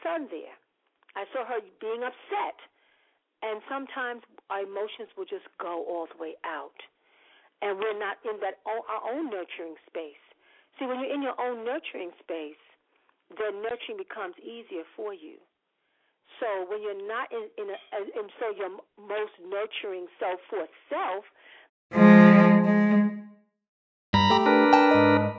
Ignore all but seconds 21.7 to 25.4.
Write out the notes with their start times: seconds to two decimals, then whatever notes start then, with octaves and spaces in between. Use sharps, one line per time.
21.93 F3 G#3
22.65 G#3
24.14 G2 A#5 B5
24.30 A3 G4
24.46 D4 A#4 B4
24.73 G5 A5
24.91 G#2 D#5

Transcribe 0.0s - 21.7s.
son there. I saw her being upset. And sometimes our emotions will just go all the way out. And we're not in that our own nurturing space. See, when you're in your own nurturing space, then nurturing becomes easier for you. So when you're not in, in a, and so your most nurturing self for self,